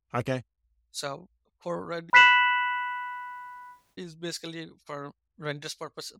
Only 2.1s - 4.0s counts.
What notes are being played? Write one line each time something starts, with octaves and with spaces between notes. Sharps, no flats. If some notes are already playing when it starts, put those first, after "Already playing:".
B5 F#6 B6 C7 E7 F#7